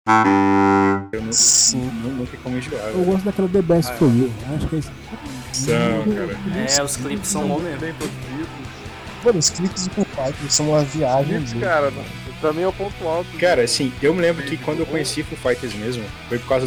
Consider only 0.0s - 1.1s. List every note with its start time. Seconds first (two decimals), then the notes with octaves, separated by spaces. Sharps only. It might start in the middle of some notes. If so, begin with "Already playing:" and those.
0.08 A2
0.24 G2